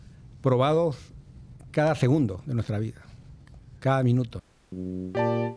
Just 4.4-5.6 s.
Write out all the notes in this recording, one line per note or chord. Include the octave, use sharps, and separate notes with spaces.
F#2
A#2 G4 D5 A5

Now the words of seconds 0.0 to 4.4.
probados cada segundo de nuestra vida, cada minuto.